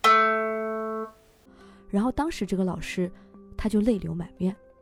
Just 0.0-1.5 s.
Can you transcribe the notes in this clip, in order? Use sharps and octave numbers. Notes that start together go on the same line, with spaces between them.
A3